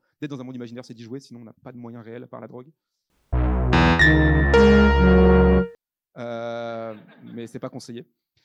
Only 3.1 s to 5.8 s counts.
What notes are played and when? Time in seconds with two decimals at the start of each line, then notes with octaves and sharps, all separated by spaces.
3.33 B1
3.73 E2
3.99 C#2 D#3 A6 A#6
4.54 G#3 A#4
4.97 F#3